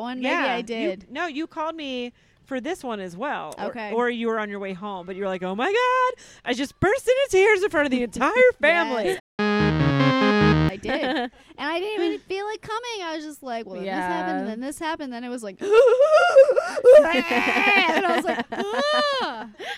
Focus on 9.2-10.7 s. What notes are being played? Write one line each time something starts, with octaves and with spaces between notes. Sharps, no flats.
G#3
D#2
C#3
C4
G#3
D#2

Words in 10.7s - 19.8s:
I did, and I didn't even feel it coming. I was just like, "Well, then this Yeah. happened, then this happened." Then it was like, and I was like.